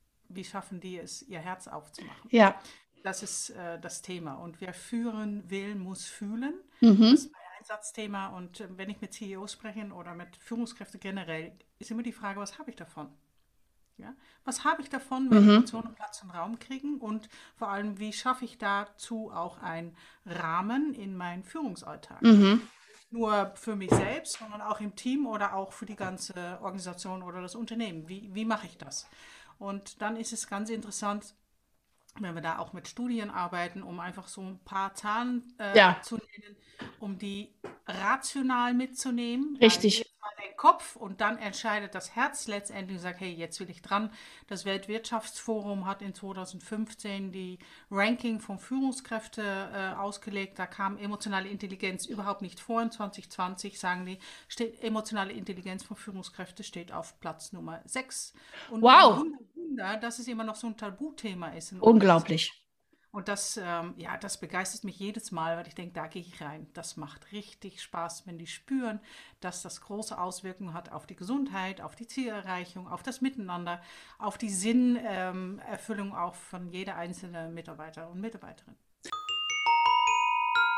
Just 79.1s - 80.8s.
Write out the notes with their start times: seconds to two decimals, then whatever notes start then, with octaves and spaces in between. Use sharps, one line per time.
79.12 D#6
79.29 F7
79.50 C#7
79.66 A#5
79.86 B5
80.07 D#7
80.55 F6